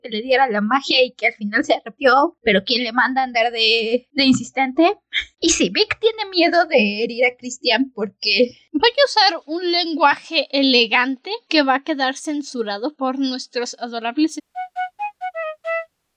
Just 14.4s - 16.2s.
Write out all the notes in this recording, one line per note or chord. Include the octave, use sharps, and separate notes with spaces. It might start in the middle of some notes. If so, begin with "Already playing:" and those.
F#5
F#5
G#5
F#5
E5
D#5
E5